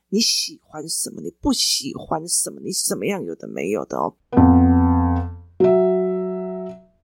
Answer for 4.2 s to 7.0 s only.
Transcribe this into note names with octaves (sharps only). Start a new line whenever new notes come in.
F2 B3
F#3 E5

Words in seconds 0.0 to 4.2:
你喜欢什么？你不喜欢什么？你什么样有的没有的哦。